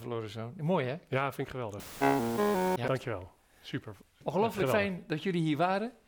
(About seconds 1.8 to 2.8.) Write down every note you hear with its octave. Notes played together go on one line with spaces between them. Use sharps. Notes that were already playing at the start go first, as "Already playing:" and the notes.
C#3
A#2
G#3
F#3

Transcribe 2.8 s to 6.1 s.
Ja. Dankjewel. Super. Ongelooflijk Geweldig. fijn dat jullie hier waren.